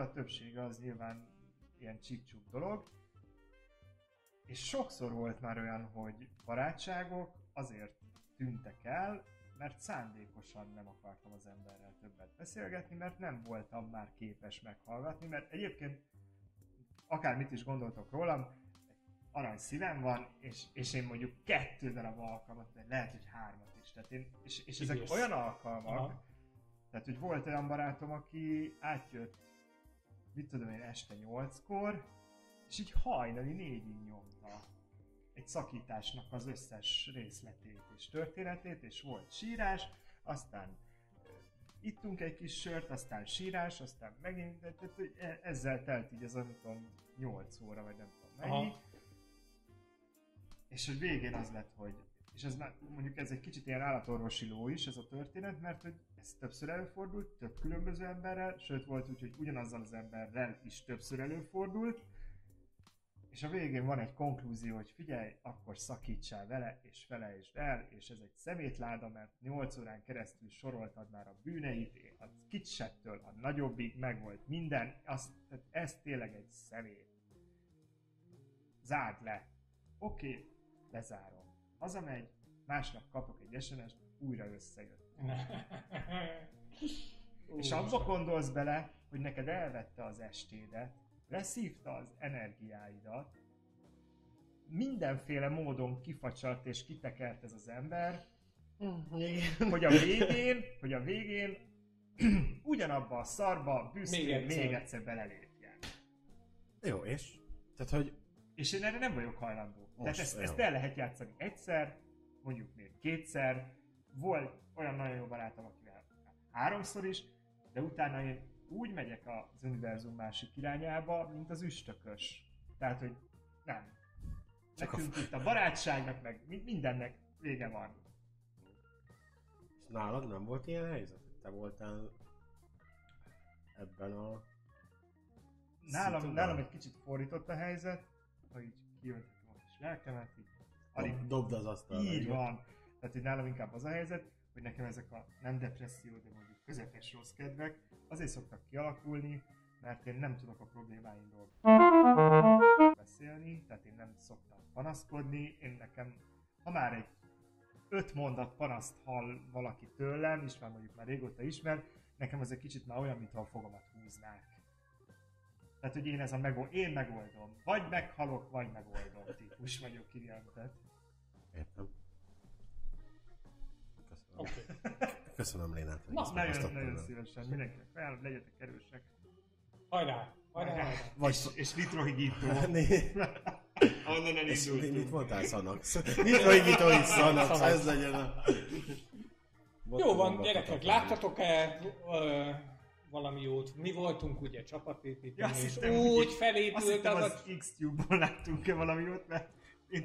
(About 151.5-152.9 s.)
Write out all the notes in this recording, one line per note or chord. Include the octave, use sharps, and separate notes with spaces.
A3
F4
E4
B3
D#3
D#3
A3
A#4
D#4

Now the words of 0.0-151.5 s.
a többsége az nyilván ilyen csípcsúk dolog. És sokszor volt már olyan, hogy barátságok azért tűntek el, mert szándékosan nem akartam az emberrel többet beszélgetni, mert nem voltam már képes meghallgatni, mert egyébként akármit is gondoltok rólam, arany szívem van, és, és én mondjuk kettő darab alkalmat, de lehet, hogy hármat is. Tehát én, és, és ezek Igaz. olyan alkalmak, Aha. Tehát, hogy volt olyan barátom, aki átjött, mit tudom én, este nyolckor, és így hajnali négyig nyomta egy szakításnak az összes részletét és történetét, és volt sírás, aztán ö, ittunk egy kis sört, aztán sírás, aztán megint, de- tehát e- ezzel telt így az, nem tudom, 8 óra, vagy nem tudom mennyi. Aha. És hogy végén az lett, hogy és ez már, mondjuk ez egy kicsit ilyen állatorvosi ló is ez a történet, mert hogy ez többször előfordult, több különböző emberrel, sőt volt úgy, hogy ugyanazzal az emberrel is többször előfordult, és a végén van egy konklúzió, hogy figyelj, akkor szakítsál vele, és felejtsd el, és ez egy szemétláda, mert 8 órán keresztül soroltad már a bűneit, a kicsettől a nagyobbig meg volt minden, azt, tehát ez tényleg egy szemét. Zárd le. Oké, okay, lezárom. Hazamegy, másnap kapok egy SMS-t, újra összejött. És abba gondolsz bele, hogy neked elvette az estédet, leszívta az energiáidat, mindenféle módon kifacsart és kitekert ez az ember, Igen. hogy a végén, hogy a végén ugyanabba a szarba Még büszkén egyszer. még egyszer belelépjen. Jó, és? Tehát, hogy És én erre nem vagyok hajlandó. Most, Tehát ezt, jó. ezt el lehet játszani egyszer, mondjuk még kétszer. Volt olyan nagyon jó barátom, akivel háromszor is, de utána én úgy megyek az univerzum másik irányába, mint az üstökös. Tehát, hogy nem. Csak a Nekünk itt a barátságnak, meg mi- mindennek vége van. és nálad nem volt ilyen helyzet? Te voltál ebben a... Nálam, Szituban. nálam egy kicsit fordított a helyzet, hogy így kiöntöttem a kis lelkemet, így alig Dob, dobd az asztalra. Így van. Tehát, hogy nálam inkább az a helyzet, hogy nekem ezek a nem depresszió, de mondjuk közepes rossz kedvek azért szoktak kialakulni, mert én nem tudok a problémáimról